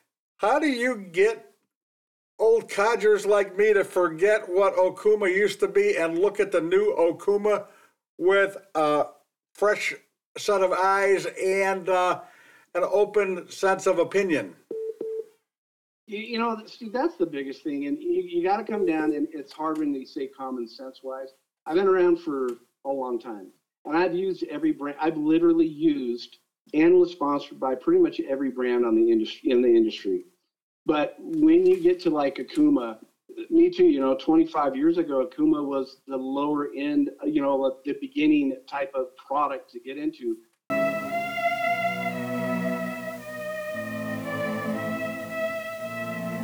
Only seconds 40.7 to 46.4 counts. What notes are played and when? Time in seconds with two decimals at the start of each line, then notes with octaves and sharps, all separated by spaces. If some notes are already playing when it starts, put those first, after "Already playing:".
Already playing: C3 E3 G#3 C#4 E5
41.12 F5
41.64 B2 F#3 B3
42.16 E5
43.21 D#5
43.73 A2 E3 A3 C4
44.25 D5
44.77 E5
45.29 E5
45.81 A#2 F3 A3 C4 E5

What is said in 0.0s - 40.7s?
How do you get old codgers like me to forget what Okuma used to be and look at the new Okuma with a fresh set of eyes and uh, an open sense of opinion? You, you know, Steve, that's the biggest thing, and you, you got to come down. And it's hard when you say common sense wise. I've been around for a long time, and I've used every brand. I've literally used and was sponsored by pretty much every brand on the industry in the industry. But when you get to like Okuma, me too. You know, 25 years ago, Okuma was the lower end. You know, the beginning type of product to get into.